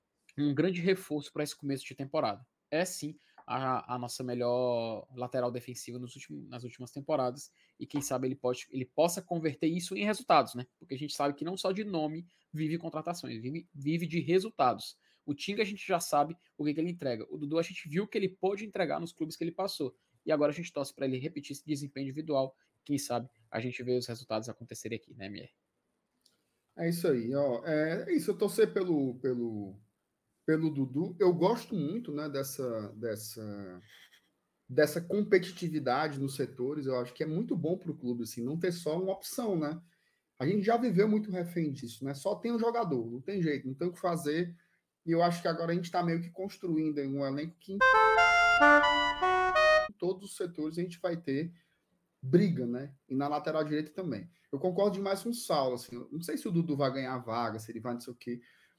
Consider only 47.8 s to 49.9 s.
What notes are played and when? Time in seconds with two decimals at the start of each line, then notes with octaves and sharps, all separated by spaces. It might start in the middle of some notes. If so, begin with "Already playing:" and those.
47.81 C5
47.93 A4
48.17 F5
48.61 D4
48.83 B5
49.22 F#4
49.55 D#5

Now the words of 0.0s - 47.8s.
um grande reforço para esse começo de temporada. É sim a, a nossa melhor lateral defensiva nos últimos, nas últimas temporadas. E quem sabe ele, pode, ele possa converter isso em resultados, né? Porque a gente sabe que não só de nome vive contratações, vive, vive de resultados. O Tinga a gente já sabe o que, que ele entrega. O Dudu a gente viu que ele pôde entregar nos clubes que ele passou. E agora a gente torce para ele repetir esse desempenho individual. Quem sabe a gente vê os resultados acontecerem aqui, né, Mier? É isso aí, ó. É, é isso, eu torcer pelo, pelo, pelo Dudu. Eu gosto muito né, dessa, dessa, dessa competitividade nos setores. Eu acho que é muito bom para o clube assim, não ter só uma opção, né? A gente já viveu muito refém disso, né? Só tem um jogador, não tem jeito, não tem o que fazer. E eu acho que agora a gente está meio que construindo um elenco que em